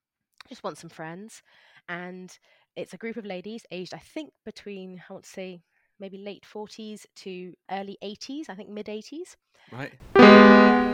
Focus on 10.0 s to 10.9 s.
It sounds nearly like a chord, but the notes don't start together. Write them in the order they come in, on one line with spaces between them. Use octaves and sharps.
G4 B3 G#3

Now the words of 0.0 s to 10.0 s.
just want some friends, and it's a group of ladies aged, I think, between I want to say maybe late forties to early eighties. I think mid eighties. Right.